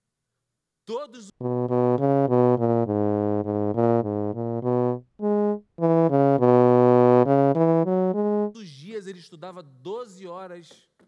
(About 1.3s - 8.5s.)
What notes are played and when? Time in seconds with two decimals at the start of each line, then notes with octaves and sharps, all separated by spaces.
1.41 B2
1.69 B2
1.98 C#3
2.29 B2
2.58 A#2
2.87 G#2
3.45 G#2
3.74 A#2
4.03 G#2
4.34 A#2
4.63 B2
5.21 G#3
5.80 E3
6.10 C#3
6.39 B2
7.26 C#3
7.55 E3
7.85 F#3
8.14 G#3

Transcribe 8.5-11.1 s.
os dias ele estudava 12 horas